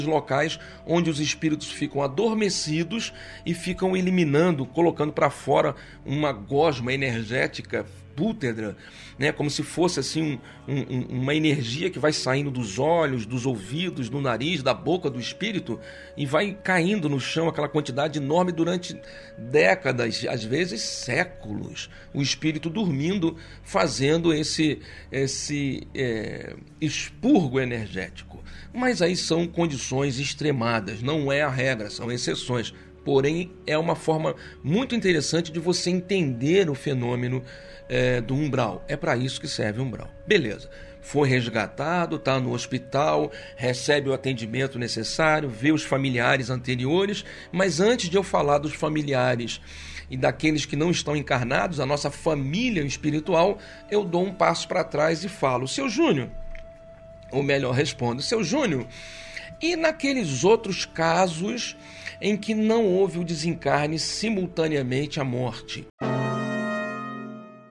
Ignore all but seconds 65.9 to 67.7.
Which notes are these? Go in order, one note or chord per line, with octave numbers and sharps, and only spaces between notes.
C3 F#3 A3 F4 D#5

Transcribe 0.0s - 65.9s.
locais onde os espíritos ficam adormecidos e ficam eliminando, colocando para fora uma gosma energética pútedra, né, como se fosse assim um, um, uma energia que vai saindo dos olhos, dos ouvidos, do nariz, da boca do espírito e vai caindo no chão aquela quantidade enorme durante décadas, às vezes séculos. O espírito dormindo, fazendo esse esse é, expurgo energético. Mas aí são condições extremadas, não é a regra, são exceções. Porém, é uma forma muito interessante de você entender o fenômeno é, do umbral. É para isso que serve o umbral. Beleza. Foi resgatado, está no hospital, recebe o atendimento necessário, vê os familiares anteriores, mas antes de eu falar dos familiares e daqueles que não estão encarnados, a nossa família espiritual, eu dou um passo para trás e falo: Seu Júnior, ou melhor, respondo: Seu Júnior, e naqueles outros casos em que não houve o desencarne simultaneamente à morte?